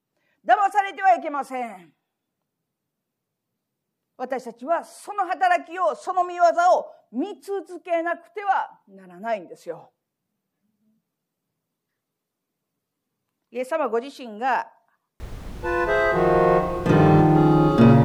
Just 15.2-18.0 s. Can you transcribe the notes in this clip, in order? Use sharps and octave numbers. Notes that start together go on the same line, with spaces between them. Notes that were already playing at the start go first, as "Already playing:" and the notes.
F4 B4 A5
G#4 C5 E5
D#3 F3 F#4
G2 D3 D#3 F3 G3
C#4 G#4
A#2 C#3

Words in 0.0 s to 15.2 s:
騙されてはいけません。私たちはその働きをその見業を見続けなくてはならないんですよ。イエス様ご自身が